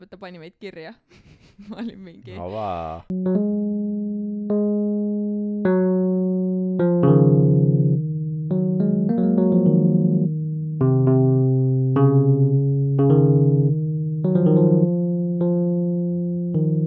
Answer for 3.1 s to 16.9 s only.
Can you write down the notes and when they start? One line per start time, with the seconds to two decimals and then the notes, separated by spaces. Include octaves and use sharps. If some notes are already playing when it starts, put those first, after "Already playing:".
Already playing: F#3
3.26 F#3
3.35 G#3
4.50 G#3
5.65 F#3
6.79 F3
7.03 C#3
7.08 D#3
8.51 F#3
8.80 G#3
9.09 A#3
9.18 F#3
9.23 G#3
9.38 F#3
9.52 F3
9.66 D#3
10.81 C3
11.07 C3
11.96 C#3
12.99 C#3
13.10 D#3
14.24 F#3
14.35 F3
14.46 D#3
14.57 F3
15.40 F3
16.55 D#3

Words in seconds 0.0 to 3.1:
et ta pani meid kirja. ma olin mingi, avaa.